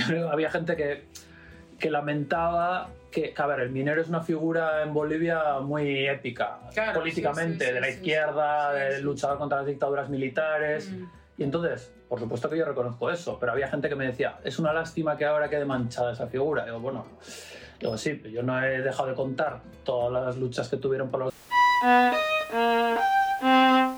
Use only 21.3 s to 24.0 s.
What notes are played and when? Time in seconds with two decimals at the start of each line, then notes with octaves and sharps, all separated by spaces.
21.52 B5
21.84 B3
22.14 D#5
22.52 A#3
22.98 G5
23.42 C4